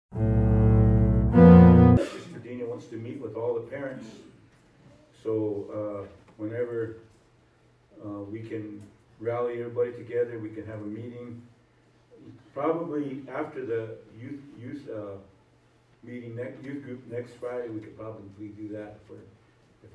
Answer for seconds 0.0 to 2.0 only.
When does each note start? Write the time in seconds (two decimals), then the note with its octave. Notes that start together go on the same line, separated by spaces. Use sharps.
0.15 B1 A2
1.34 F2 A#2 F3 A#3 B3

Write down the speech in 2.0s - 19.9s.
Sister Dina wants to meet with all the parents. So, uh, whenever, uh, we can rally everybody together, we can have a meeting. Probably after the youth, youth, uh, meeting, next, youth group next Friday, we could probably do that for, if